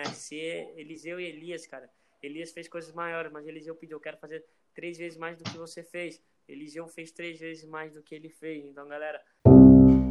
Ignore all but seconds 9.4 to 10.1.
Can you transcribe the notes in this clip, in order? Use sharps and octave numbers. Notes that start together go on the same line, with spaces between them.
C2